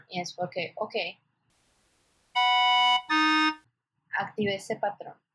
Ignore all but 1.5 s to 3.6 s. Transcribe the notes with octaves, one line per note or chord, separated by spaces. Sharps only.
F#5 B5
D#4 D#6 A6